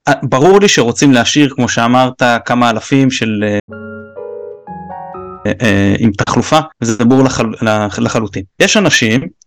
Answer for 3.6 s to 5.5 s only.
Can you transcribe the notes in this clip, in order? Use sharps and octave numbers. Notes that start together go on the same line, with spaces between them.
G2 A3 G#4 C#5 F6
G#4 A#4 B4 D5
E2 E3 F#3 G#5
C#5 F#5 G5 A#5
C#2 F#2 F#3 F#4 D#6 E6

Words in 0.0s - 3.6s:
ברור לי שרוצים להשאיר כמו שאמרת כמה אלפים של